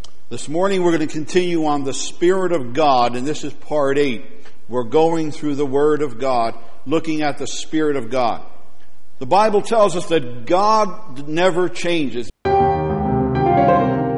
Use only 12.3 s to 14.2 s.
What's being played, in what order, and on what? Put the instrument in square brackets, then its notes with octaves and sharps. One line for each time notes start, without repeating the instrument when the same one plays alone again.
[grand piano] D#2 G4 G5
D#2
D#3
C#2
C3
C3
D#3 G4 G5
G2 F4 F5
C#4 C#5
D#3 C4 C5
C3 A#3 A#4
D#3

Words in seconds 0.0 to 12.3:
This morning we're going to continue on the Spirit of God, and this is part eight. We're going through the Word of God, looking at the Spirit of God. The Bible tells us that God never changes.